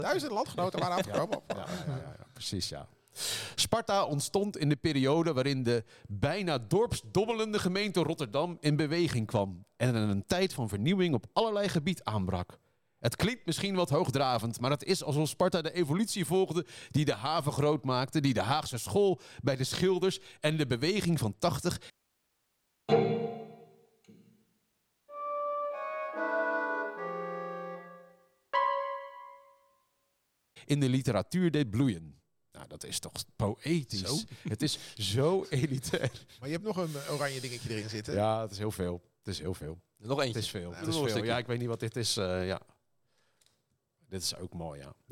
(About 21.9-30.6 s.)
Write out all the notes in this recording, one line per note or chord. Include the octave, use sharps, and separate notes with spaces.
A2 D3 D#3 G3 A#3
D5
C#5 D#5 F#5 G#5
A3 D4 E4 B4
G#4
F3 G4 C#5
C#5 B5 C6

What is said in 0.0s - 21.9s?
Duizend landgenoten waren afgekomen. ja, ja, ja, ja, precies, ja. Sparta ontstond in de periode waarin de bijna dorpsdobbelende gemeente Rotterdam in beweging kwam en er een tijd van vernieuwing op allerlei gebied aanbrak. Het klinkt misschien wat hoogdravend, maar het is alsof Sparta de evolutie volgde die de haven groot maakte, die de Haagse school bij de schilders en de beweging van 80